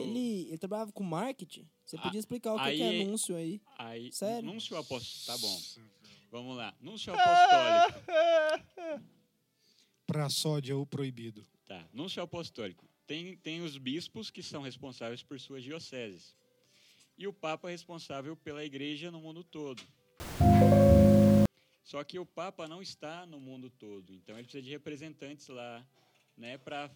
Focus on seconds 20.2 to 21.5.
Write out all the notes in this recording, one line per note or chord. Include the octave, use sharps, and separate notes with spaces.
G#1 G#2 F3 F5
C5
C#5
G#1 G#2 F3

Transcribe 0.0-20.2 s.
Ele, ele trabalhava com marketing. Você Ah, podia explicar o que, aí- que é anúncio aí. Aí, Sério? Núncio apostólico. Tá bom. Vamos lá. Núncio apostólico. Pra sódia ou proibido. Tá. Núncio apostólico. Tem, tem os bispos que são responsáveis por suas dioceses. E o Papa é responsável pela igreja no mundo todo.